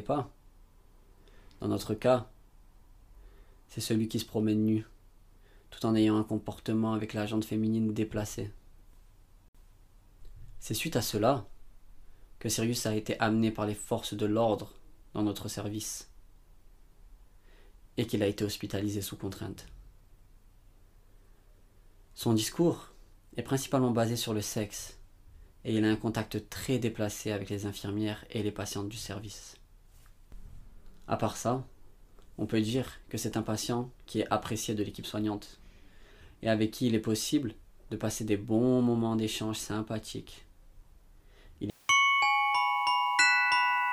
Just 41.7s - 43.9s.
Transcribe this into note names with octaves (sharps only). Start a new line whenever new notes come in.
C#6 C#7 F#7
G#5
B5
B5
F#6 B6 E7
B5